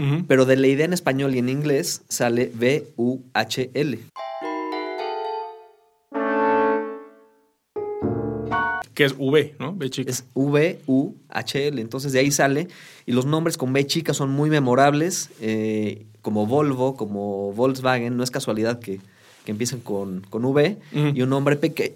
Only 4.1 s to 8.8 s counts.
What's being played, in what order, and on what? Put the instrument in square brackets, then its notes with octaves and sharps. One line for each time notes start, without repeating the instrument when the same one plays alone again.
[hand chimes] E5 G5 G#5 C6
D#4 F#4 A#4 B5
F#4 G#4 E5 F#5 G#5
E5
G#4 A4 F5 G5 A5
F5 A5
[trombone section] A3 C#4 D4 A4
[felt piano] G#4
D2 A#2
F5 F#5 A#5 C#6 F#6